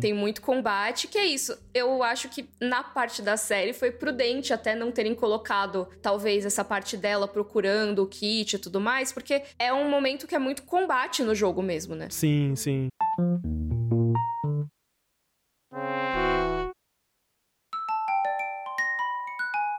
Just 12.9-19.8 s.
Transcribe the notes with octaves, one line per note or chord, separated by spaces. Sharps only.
A5
F3
D#2
A#2
A#2
A#5
D3
C#3 C4
D1 E3 F#4
E6
A5
G5
D5
D7
C6
A#6
B5
C#7
F#6
G#5